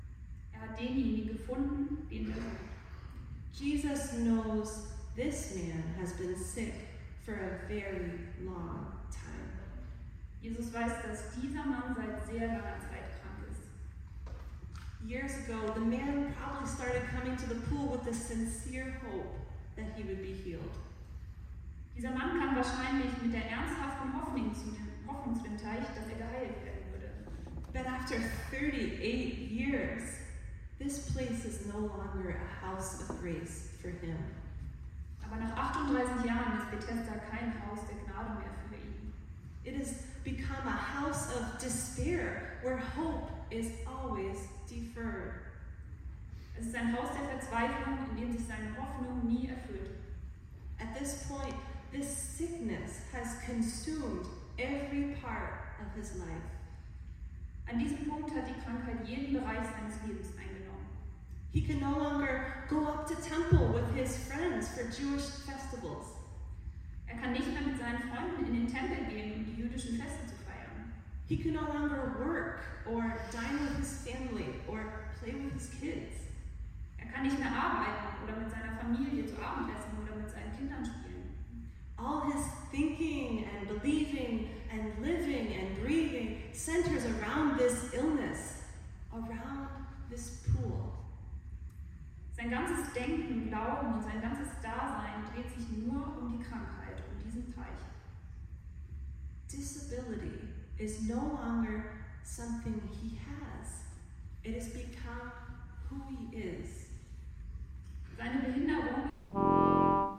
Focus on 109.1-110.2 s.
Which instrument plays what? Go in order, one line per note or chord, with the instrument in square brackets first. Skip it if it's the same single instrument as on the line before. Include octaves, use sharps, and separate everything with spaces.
[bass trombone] F1 [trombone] G3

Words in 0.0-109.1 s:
Er hat denjenigen gefunden, den er sucht. Jesus knows this man has been sick for a very long time. Jesus weiß, dass dieser Mann seit sehr langer Zeit krank ist. Years ago, the man probably started coming to the pool with the sincere hope that he would be healed. Dieser Mann kam wahrscheinlich mit der ernsthaften Hoffnung zu dem, Hoffnung zu dem Teich, dass er geheilt werden würde. But after 38 years, this place is no longer a house of grace for him. Aber nach 38 Jahren ist Bethesda kein Haus der Gnade mehr für ihn. It has become a house of despair where hope is always deferred. Es ist ein Haus der Verzweiflung, in dem sich seine Hoffnung nie erfüllt. At this point, this sickness has consumed every part of his life. An diesem Punkt hat die Krankheit jeden Bereich seines Lebens eingenommen. He can no longer go up to temple with his friends for Jewish festivals. Er kann nicht mehr mit seinen Freunden in den Tempel gehen, um die jüdischen Feste zu feiern. He can no longer work or dine with his family or play with his kids. Kann nicht mehr arbeiten oder mit seiner Familie zu Abend essen oder mit seinen Kindern spielen. All his thinking and believing and living and breathing centers around this illness, around this pool. Sein ganzes Denken, Glauben und sein ganzes Dasein dreht sich nur um die Krankheit, um diesen Teich. Disability is no longer something he has, it has become who he is. Seine Behinderung